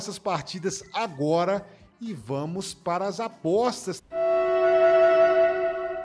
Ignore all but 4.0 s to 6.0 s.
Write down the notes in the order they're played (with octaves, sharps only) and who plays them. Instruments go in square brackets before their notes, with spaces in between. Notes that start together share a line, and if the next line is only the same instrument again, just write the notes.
[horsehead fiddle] F#4 E5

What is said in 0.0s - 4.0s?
essas partidas agora e vamos para as apostas